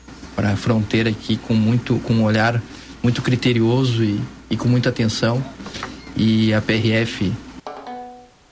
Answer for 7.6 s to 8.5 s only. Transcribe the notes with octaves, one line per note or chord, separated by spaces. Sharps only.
D3
C#3
B3